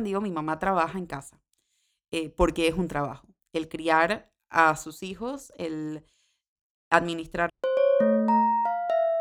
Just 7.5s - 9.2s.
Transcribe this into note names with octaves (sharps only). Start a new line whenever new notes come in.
C5
C#5
A3
A#5
F5
E5